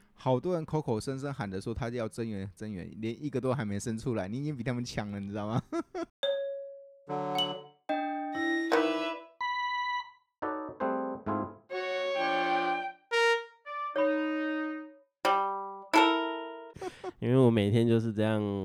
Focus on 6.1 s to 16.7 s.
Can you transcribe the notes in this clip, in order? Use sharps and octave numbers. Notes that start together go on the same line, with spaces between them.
C#5
D3 F#3
F#5 F#7
D4 D#5 G5
E4 A#6
D#3 E3 B4 D5 E5 B5
B5
D#4 F#4 A4 B4 C#5 D5
G3 A3 C4 G#4 B4 C5
G#2 A3 C4 E4 F4 G#4
F#4 C#5
F3 D4 G5
A#4
D5
D#4 C#5 B5
G3
E4 A4 A#4